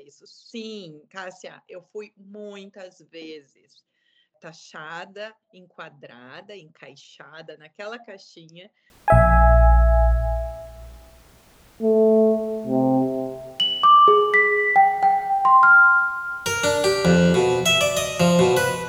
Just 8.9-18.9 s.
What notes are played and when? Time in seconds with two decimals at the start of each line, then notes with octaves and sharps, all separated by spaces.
9.08 A#1 E5 G#5
11.82 A3
12.67 C3
13.60 F#7
13.83 D6
14.08 G#4
14.34 B6
14.76 G5
15.03 G5
15.45 C6
15.63 F6
16.46 A#4
16.64 D4
16.84 G4
17.05 F2
17.34 B2
17.66 E5
17.81 D5
17.97 D#5
18.20 F3
18.39 B2
18.57 B4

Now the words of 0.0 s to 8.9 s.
isso. Sim, Cássia, eu fui muitas vezes taxada, enquadrada, encaixada naquela caixinha